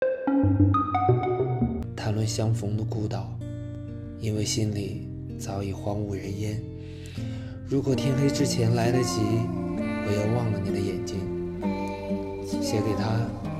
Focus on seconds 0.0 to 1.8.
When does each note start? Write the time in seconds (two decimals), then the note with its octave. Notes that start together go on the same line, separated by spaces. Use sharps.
0.02 C5
0.27 C#4
0.43 G2
0.60 G2
0.74 D#6
0.95 F#5
1.09 B2
1.23 F#5
1.40 C3
1.61 D#2